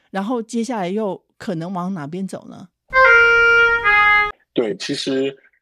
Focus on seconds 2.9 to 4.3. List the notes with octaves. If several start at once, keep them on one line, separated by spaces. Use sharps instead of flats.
C5
A#4
G#4